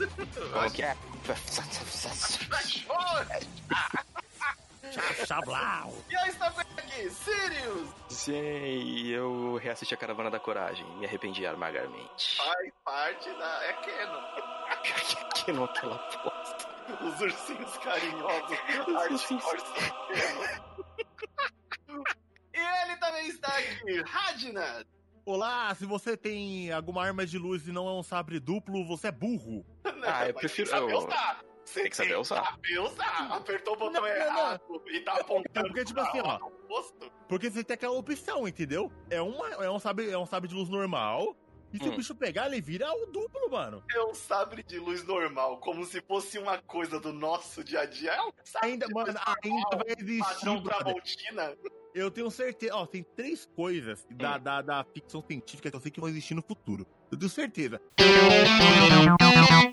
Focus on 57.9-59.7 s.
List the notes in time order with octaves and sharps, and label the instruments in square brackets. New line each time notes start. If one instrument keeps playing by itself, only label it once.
[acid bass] F#3 [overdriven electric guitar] G3
[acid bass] F#3
[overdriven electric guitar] G#3
A3
[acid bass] F3 [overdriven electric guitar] G3
[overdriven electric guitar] F3
[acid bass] G3
[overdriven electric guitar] E3
[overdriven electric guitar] D#3 [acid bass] F#3
[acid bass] F3
[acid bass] F3 [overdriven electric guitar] B3
[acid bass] E3
[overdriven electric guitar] C4
[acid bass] E3 [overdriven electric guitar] B3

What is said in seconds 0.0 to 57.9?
O que é? Chablau! E eu estou aqui, Sirius. Sim, eu reassisti a Caravana da Coragem e me arrependi amargamente. Faz parte da... É Keno. que não aquela bosta. Os ursinhos carinhosos. ursinhos. E ele também está aqui, Radna. Olá, se você tem alguma arma de luz e não é um sabre duplo, você é burro. Ah, eu prefiro- Tem que saber usar. Você Tem que saber usar. saber usar. Apertou o botão Não, não, errado e tá apontando Porque, tipo assim, ó. Porque você tem aquela opção, entendeu? É, uma, é, um, sabre, é um sabre de luz normal. E se Hum. o bicho pegar, ele vira o duplo, mano. É um sabre de luz normal, como se fosse uma coisa do nosso dia a dia. É um sabre Ainda, de mano, luz ainda normal, vai existir, Padrão. Tramontina. Eu tenho certeza. Ó, tem três coisas da, Hum. da, da ficção científica que eu sei que vão existir no futuro. Eu tenho certeza.